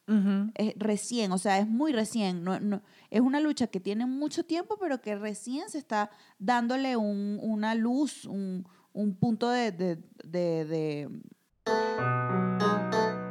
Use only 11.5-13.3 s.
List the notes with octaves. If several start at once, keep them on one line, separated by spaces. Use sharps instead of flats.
A3 B3
B2
F#3
G#3 D#4
A3 B3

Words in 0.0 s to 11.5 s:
Ujú. Es recién, o sea, es muy recién. No, no, es una lucha que tiene mucho tiempo, pero que recién se está dándole un- una luz, un, un punto de, de, de, de,